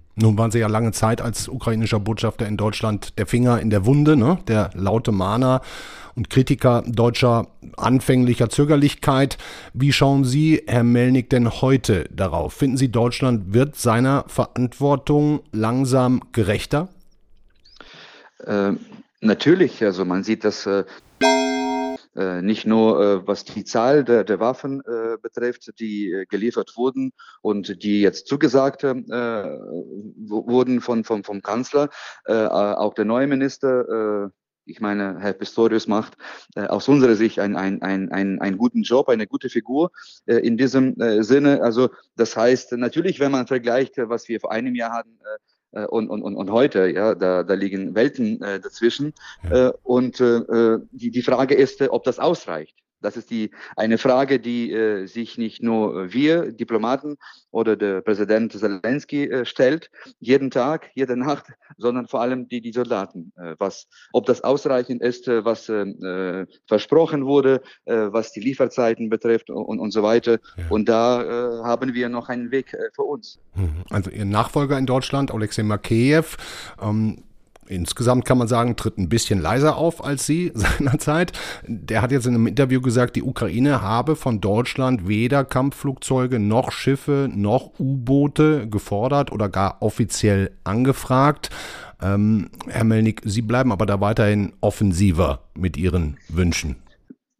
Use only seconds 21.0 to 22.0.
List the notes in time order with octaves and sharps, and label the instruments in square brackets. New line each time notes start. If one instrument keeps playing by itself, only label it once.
[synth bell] C4 G#4 E5 F#5 A#5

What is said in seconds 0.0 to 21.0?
Nun waren Sie ja lange Zeit als ukrainischer Botschafter in Deutschland der Finger in der Wunde, ne? der laute Mahner und Kritiker deutscher anfänglicher Zögerlichkeit. Wie schauen Sie, Herr Melnick, denn heute darauf? Finden Sie, Deutschland wird seiner Verantwortung langsam gerechter? Natürlich, also man sieht das äh,